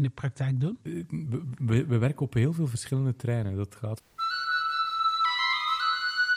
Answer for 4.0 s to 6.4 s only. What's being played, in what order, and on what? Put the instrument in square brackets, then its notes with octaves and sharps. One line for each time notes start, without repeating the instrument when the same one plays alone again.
[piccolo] E6
F#6
E6
E6
E6
B5
C6
D#6
E6
F#6